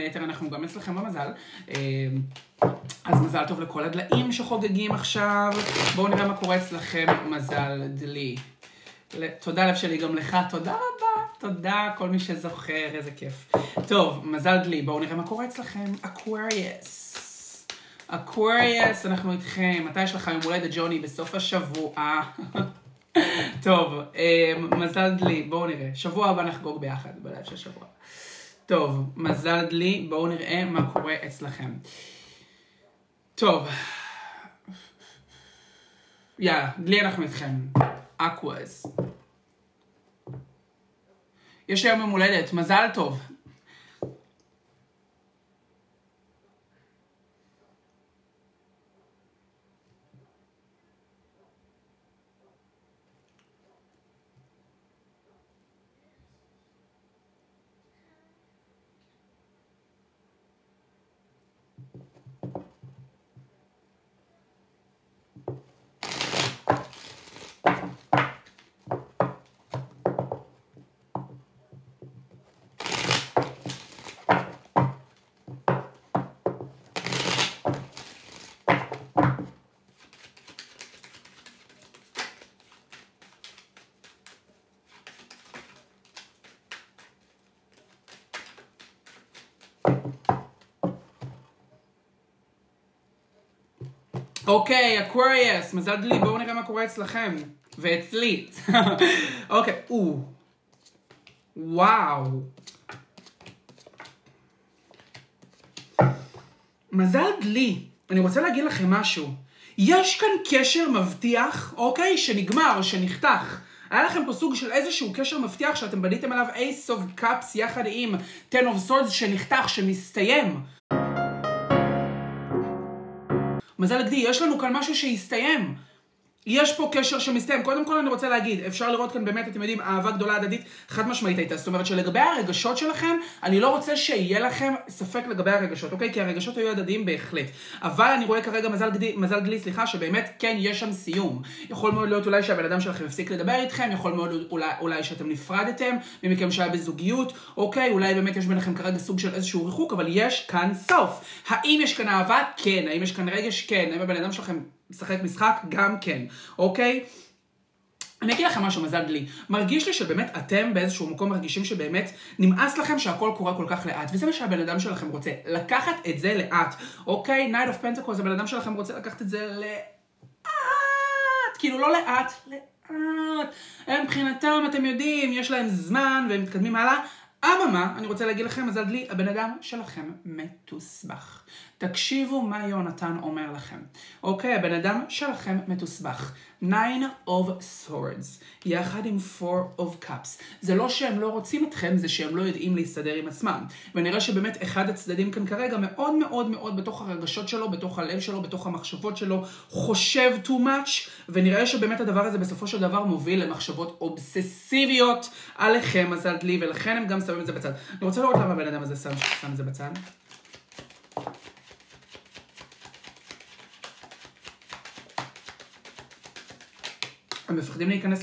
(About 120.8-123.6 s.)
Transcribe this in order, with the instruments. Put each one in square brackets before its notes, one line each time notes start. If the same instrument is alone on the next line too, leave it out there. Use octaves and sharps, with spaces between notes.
[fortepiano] C#2 C#3 F3 D#5
F5
D#5
C#2 C#3 F3 C#5
C#2 C#3 F#3
C#2 C#3 F#3